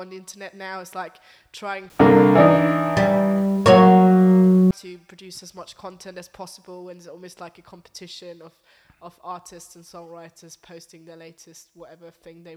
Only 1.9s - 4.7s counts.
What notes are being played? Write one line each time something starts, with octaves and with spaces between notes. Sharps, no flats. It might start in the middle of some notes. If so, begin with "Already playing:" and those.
C2 D3 A#3
E3 D4 D#4
G3
F#3 A#3 F#4 C#5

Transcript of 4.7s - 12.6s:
to produce as much content as possible and it's almost like a competition of of artists and songwriters posting their latest whatever thing they